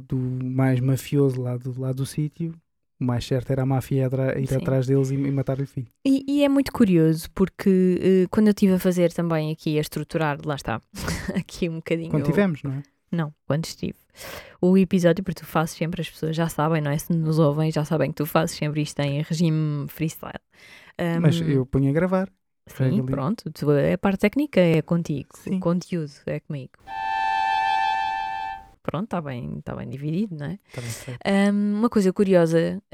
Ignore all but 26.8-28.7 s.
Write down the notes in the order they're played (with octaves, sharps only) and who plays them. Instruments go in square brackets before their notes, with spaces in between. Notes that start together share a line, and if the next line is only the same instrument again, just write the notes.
[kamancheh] G5 A5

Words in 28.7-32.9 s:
Pronto, está bem, tá bem dividido, não é? Tá bem. Um, uma coisa curiosa,